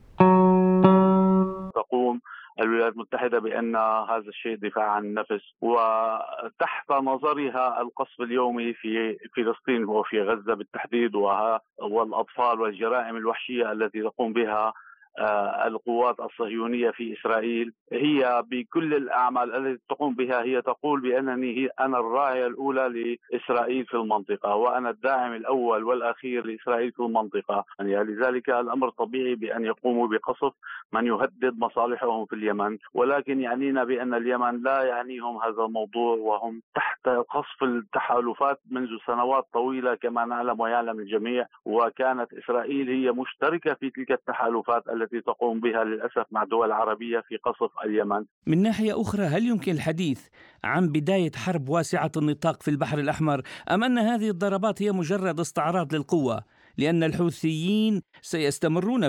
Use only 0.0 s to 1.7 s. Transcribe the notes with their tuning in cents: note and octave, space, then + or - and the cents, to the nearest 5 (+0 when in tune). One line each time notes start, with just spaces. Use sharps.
F#3 +5
F#3 +40